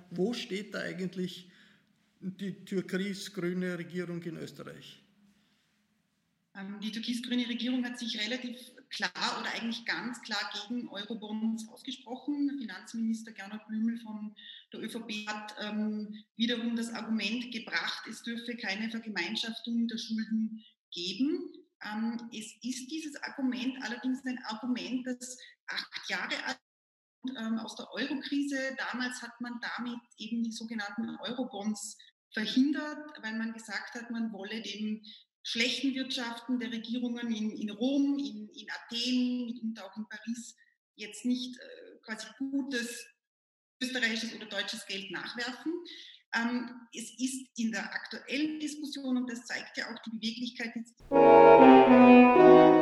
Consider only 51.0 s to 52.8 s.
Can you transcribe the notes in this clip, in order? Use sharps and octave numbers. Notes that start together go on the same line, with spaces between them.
E2 C#4 E4 A#4
C3
B3
E3 C4 D#4 F#4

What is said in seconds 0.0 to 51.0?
Wo steht da eigentlich die türkis-grüne Regierung in Österreich? Ähm, die türkis-grüne Regierung hat sich relativ klar oder eigentlich ganz klar gegen Eurobonds ausgesprochen. Finanzminister Gernot Blümel von der ÖVP hat ähm, wiederum das Argument gebracht, es dürfe keine Vergemeinschaftung der Schulden geben. Ähm, es ist dieses Argument allerdings ein Argument, das acht Jahre alt ähm, aus der Eurokrise. Damals hat man damit eben die sogenannten Eurobonds verhindert, weil man gesagt hat, man wolle dem schlechten Wirtschaften der Regierungen in, in Rom, in, in Athen, mitunter auch in Paris jetzt nicht äh, quasi gutes österreichisches oder deutsches Geld nachwerfen. Ähm, es ist in der aktuellen Diskussion, und das zeigt ja auch die Beweglichkeit jetzt